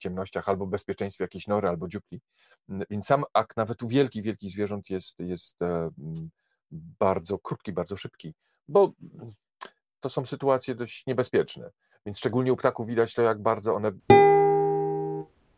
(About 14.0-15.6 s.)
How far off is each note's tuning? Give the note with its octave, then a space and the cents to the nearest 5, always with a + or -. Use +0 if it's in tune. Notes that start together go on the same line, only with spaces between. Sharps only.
D#3 +0 G4 +45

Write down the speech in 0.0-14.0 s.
ciemnościach, albo bezpieczeństwie jakiejś nory, albo dziupli. Więc sam akt nawet u wielkich, wielkich zwierząt jest, jest e, bardzo krótki, bardzo szybki, bo to są sytuacje dość niebezpieczne. Więc szczególnie u ptaków widać to, jak bardzo one